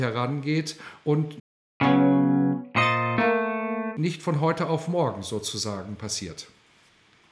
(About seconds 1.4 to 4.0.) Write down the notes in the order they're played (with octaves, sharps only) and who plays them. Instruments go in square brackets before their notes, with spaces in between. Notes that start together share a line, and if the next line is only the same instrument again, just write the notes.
[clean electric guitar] C#3 F#3 [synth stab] B3 C#4
[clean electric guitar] A#2 C5 D#5 [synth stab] A6 C#7
[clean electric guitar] A3 [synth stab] A#3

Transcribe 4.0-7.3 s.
nicht von heute auf morgen sozusagen passiert.